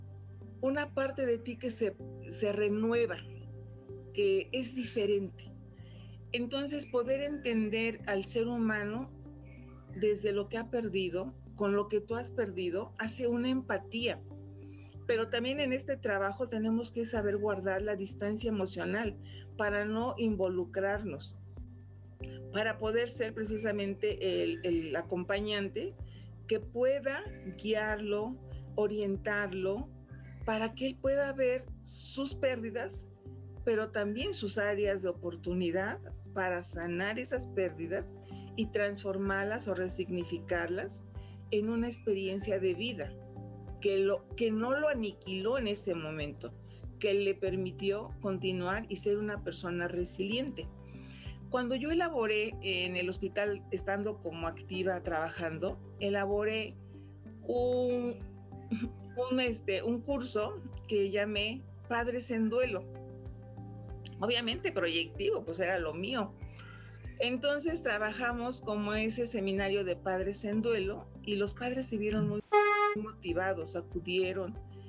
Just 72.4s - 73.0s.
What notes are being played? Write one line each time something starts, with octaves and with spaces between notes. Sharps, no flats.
G#4